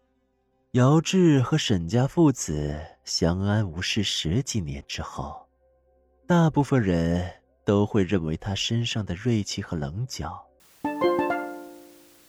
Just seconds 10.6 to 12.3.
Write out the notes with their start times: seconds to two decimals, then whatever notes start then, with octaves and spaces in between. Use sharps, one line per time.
10.84 D4 A5
11.01 F4 C5 C6
11.19 D4 A5
11.30 F5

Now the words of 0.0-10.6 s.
姚志和沈家父子相安无事十几年之后。”大部分人都会认为他身上的锐气和棱角